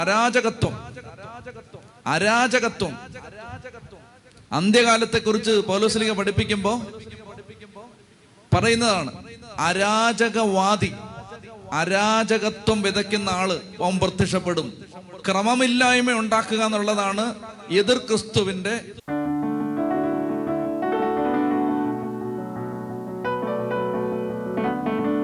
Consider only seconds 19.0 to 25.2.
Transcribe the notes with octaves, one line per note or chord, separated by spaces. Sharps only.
D3 D4
D3
A3
A3
D3 E4
D3 F#4
E4
A3
A3
D3 E4
D3
A3 F#4
A4
A3 F#4
D3 D4
B3
D3 D4
A3 F#4
A3
B2
A3
B2
F#3
B2
A3
B2
F#3
B2 B4
A3 D5
B2
B4
F#3
B2 A3
A3
B2
F#3
A3
D3 B3
D3
A3
A3
D4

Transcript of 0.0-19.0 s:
അരാജകത്വം. അരാജകത്വം. അന്ത്യകാലത്തെ അന്ത്യകാലത്തെക്കുറിച്ച് പൗലോസ്ലിംഗ പഠിപ്പിക്കുമ്പോ പറയുന്നതാണ്. അരാജകവാദി അരാജകത്വം വിതയ്ക്കുന്ന ആൾ ഓം പ്രത്യക്ഷപ്പെടും. ക്രമമില്ലായ്മ ഉണ്ടാക്കുക എന്നുള്ളതാണ് എതിർ ക്രിസ്തുവിന്റെ